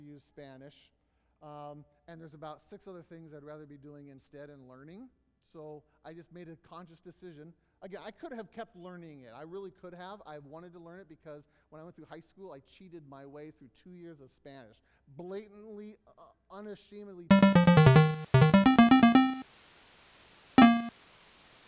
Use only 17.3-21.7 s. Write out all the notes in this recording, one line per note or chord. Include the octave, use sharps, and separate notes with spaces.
G3
G3
F3
F3
D#3
C3
D#3
C3
D#3
G3
C4
A#3
C4
A#3
C4
C4
A#3